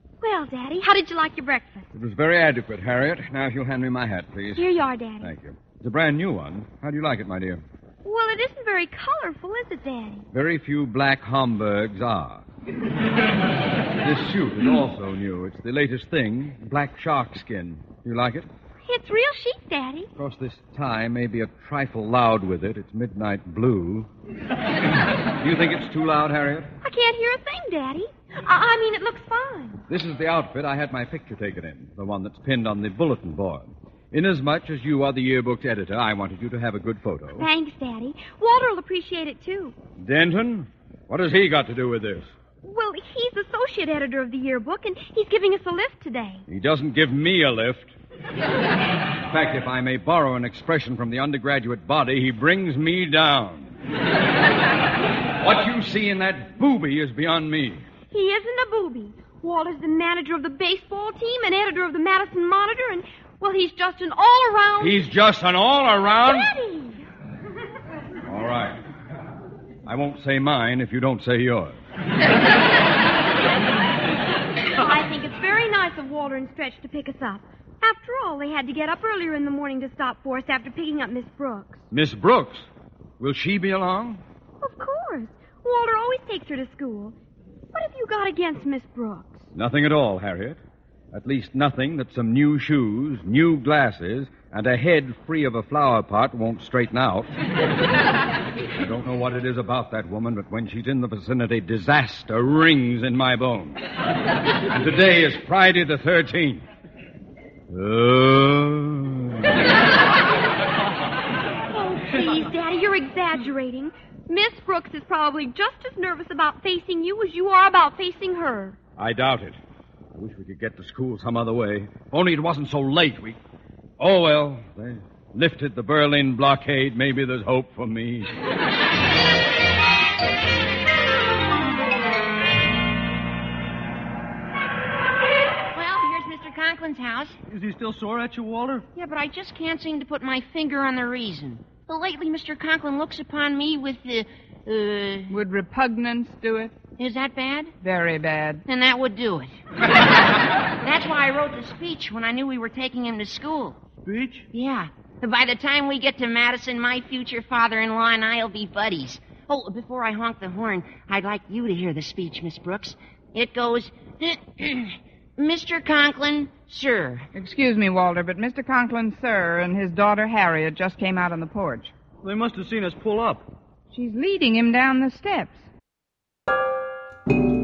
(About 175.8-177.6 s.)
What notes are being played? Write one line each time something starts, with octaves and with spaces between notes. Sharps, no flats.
C5 G5 D6 F6 G#6
B1 D3 A3 G4 D#7